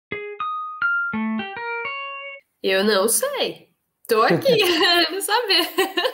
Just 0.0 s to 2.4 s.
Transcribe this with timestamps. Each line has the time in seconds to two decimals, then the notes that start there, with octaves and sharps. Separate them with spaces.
0.12 G#4
0.40 D#6
0.82 F6
1.13 A3
1.39 G4
1.57 A#4
1.85 C#5